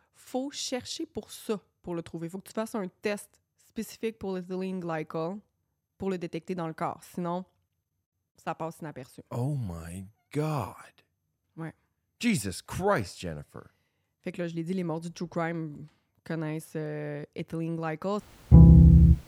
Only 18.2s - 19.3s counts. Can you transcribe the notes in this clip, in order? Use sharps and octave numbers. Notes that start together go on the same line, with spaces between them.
D#1 C2 E3